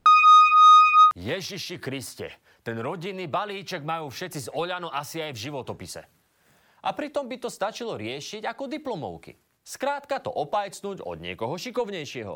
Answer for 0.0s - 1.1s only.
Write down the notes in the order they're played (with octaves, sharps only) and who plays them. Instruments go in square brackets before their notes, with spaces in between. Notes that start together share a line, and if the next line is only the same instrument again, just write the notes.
[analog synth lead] D#6